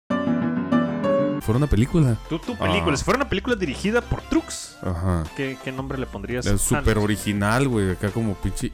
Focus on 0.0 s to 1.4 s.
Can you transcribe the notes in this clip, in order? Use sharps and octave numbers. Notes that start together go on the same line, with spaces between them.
F#2 D5
E3
E3
F#2
E3 D5
C#2
G2 C#5
D3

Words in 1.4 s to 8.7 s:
fuera una película? Tu, tu película, Ah. si fuera una película dirigida por Trux, Ajá. ¿qué, qué nombre le pondrías? Es súper Ah, original, güey. Acá como pinche